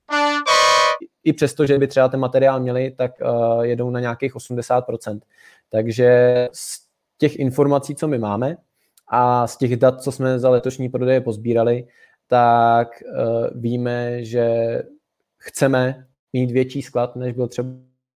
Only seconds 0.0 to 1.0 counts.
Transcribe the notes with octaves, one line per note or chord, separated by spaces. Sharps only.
D4
B4 C5 D5 D#5 B5 C#6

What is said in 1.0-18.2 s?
i přesto, že by třeba ten materiál měli, tak uh, jedou na nějakých 80%. Takže z těch informací, co my máme a z těch dat, co jsme za letošní prodeje pozbírali, tak víme, že chceme mít větší sklad, než byl třeba